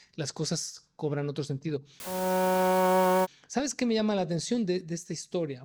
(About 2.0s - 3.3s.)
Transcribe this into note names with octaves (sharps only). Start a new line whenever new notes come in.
F#3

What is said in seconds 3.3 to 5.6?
¿Sabes qué me llama la atención de, de esta historia?